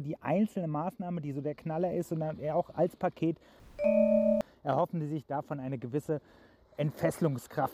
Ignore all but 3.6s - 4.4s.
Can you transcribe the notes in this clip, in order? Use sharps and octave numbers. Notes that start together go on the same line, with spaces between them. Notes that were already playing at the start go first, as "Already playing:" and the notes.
D5
A3 D#5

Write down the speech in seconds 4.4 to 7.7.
erhoffen sie sich davon eine gewisse Entfesselungskraft